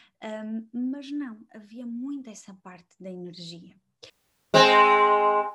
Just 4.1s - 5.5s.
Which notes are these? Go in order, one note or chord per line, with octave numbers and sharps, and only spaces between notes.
G#3 C4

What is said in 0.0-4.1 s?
um, mas não, havia muito essa parte da energia.